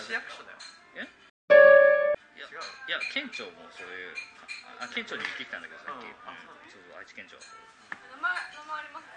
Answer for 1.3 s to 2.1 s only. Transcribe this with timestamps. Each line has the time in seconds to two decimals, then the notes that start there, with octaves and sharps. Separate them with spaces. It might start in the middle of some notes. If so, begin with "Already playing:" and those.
1.50 C#5 D5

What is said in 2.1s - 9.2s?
いやいや県庁もそういうああ県庁に行ってきたんだけどさっき、うんうん。そう。そう愛知県庁。名前名前あります？